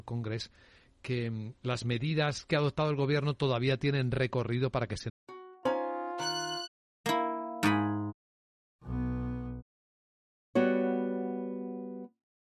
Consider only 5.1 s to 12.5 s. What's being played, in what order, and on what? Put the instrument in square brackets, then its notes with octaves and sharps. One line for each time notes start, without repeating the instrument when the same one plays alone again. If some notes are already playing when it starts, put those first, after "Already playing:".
[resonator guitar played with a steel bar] F#4
[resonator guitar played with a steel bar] C#4 D#4 G#5 [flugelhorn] F4 [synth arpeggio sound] C5
[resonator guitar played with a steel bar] D#3 [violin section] F#6
[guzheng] A#3 E4
G#2 G#4 G#5 B5
[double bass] B1 B3
[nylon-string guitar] G3 B3 F#4 C#5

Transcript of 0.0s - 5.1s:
Congress, que mm, las medidas que ha adoptado el gobierno todavía tienen recorrido para que se